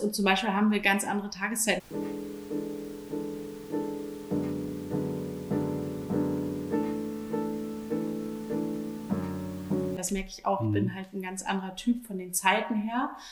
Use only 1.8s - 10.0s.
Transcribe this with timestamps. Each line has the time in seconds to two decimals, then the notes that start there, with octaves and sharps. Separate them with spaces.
1.91 E3 G#3 D4 A4
2.50 E3 G#3 D4 A4
3.10 E3 G#3 D4 A4
3.70 E3 G#3 D4 A4
4.30 F#2 D3 G#3 B3 D4
4.90 F#2 D3 G#3 B3 D4
5.51 F#2 D3 G#3 B3 D4
6.10 F#2 D3 G#3 B3 D4
6.71 E3 A3 D4 A4
7.30 E3 A3 D4 A4
7.90 E3 A3 D4 A4
8.50 E3 A3 D4 A4
9.10 F#2 D3 F#3 C#4 F#4
9.70 F#2 D3 F#3 C#4 F#4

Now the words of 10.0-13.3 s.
Das merke ich auch. Ich bin mhm. halt ein ganz anderer Typ von den Zeiten her.